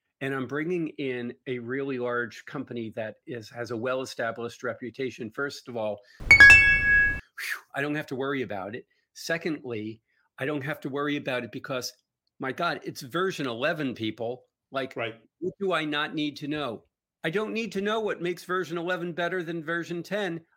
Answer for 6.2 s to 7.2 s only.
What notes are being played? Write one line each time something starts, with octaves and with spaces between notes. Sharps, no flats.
C#7
G#6
E7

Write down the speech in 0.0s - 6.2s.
and I'm bringing in a really large company that is has a well established reputation, first of all,